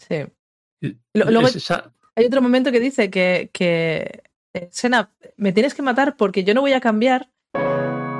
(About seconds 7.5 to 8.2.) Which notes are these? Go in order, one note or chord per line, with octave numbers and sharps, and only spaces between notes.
C#3 E3 G#3 B3 C#5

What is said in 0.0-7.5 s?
sí. Luego- es esa- Hay otro momento que dice que, que eh, Sena, me tienes que matar porque yo no voy a cambiar.